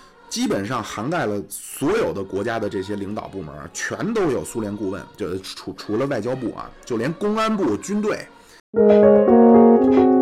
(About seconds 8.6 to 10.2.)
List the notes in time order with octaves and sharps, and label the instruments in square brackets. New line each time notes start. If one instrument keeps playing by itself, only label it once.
[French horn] G#3 [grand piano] A#4
[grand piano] D#5
C#5
C5
[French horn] A#3 [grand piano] F#4
[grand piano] G#4
[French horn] C4
[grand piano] G#4
F#4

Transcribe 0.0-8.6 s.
基本上涵盖了所有的国家的这些领导部门，全都有苏联顾问，就除除了外交部啊，就连公安部、军队，